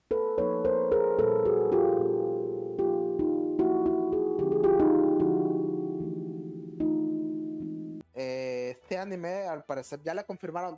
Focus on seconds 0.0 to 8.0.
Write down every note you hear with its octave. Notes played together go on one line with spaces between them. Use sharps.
A4 B4
F3 A#3 D#4 B4 C#5
A#4 C5
G#4 A#4
A#2 G3 B3 D#4 A4 B4
F#4 G#4
F4 G4
A#2 G3 B3 D#4
F3 A#3 D#4 F4 G4
D#4 F4
F3 A#3 D#4 E4 F#4
E4 F#4
F#4 G#4
D3 F3 G#3 C#4 G4
G#4
F4 G4
D#4 F4
D3 F3 G#3 C#4 E4 F#4
E3 A3 D4
E3 A3 D4 D#4 F4
E3 G#3 C4 D#4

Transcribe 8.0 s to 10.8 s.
eh, este anime, al parecer, ya le confirmaron